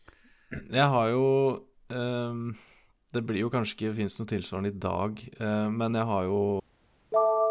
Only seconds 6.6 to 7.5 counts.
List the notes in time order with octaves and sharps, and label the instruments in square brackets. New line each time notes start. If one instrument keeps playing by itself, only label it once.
[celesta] A4 E5 A5 D6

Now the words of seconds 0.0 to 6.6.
Jeg har jo ehm, Det blir jo kanskje ikke finnes noe tilsvarende i dag, eh, men jeg har jo